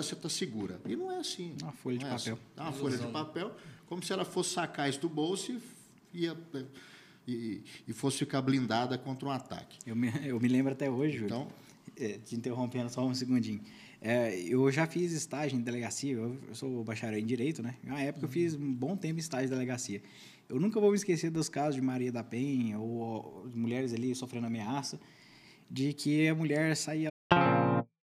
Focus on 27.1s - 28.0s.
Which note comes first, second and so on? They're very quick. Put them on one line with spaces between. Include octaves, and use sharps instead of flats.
F3 C#3 C4 A#2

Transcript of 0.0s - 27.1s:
você está segura. E não é assim. Uma folha de Não é papel. assim. Dá uma folha de papel, como se ela fosse sacar isso do bolso e, ia, e, e fosse ficar blindada contra um ataque. Eu me, eu me lembro até hoje, Júlio. Então, É, te interrompendo só um segundinho. É, eu já fiz estágio em delegacia, eu, eu sou bacharel em Direito, né? Na época eu fiz um bom tempo estágio em delegacia. Eu nunca vou me esquecer dos casos de Maria da Penha, ou as mulheres ali sofrendo ameaça, de que a mulher saía